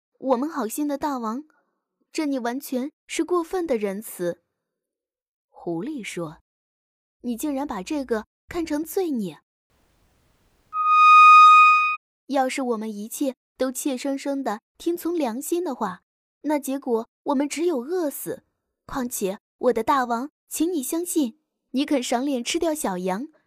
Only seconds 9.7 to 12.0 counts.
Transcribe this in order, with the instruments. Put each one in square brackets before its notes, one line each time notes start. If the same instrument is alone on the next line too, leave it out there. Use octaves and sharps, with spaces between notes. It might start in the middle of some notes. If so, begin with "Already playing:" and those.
[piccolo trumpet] D#6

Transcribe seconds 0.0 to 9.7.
我们好心的大王，这你完全是过分的仁慈。狐狸说：“你竟然把这个看成罪孽，